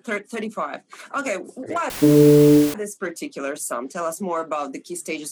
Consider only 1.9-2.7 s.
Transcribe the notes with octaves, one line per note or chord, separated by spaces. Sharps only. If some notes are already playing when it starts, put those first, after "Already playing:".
D3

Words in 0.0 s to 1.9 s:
35. Okay, why